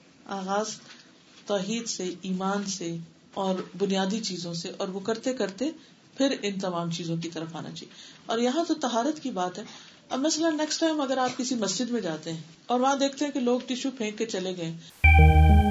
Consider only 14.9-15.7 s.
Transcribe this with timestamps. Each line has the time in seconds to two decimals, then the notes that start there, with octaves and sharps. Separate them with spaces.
15.04 D#2 G5
15.19 D#3
15.34 D#2
15.49 G#3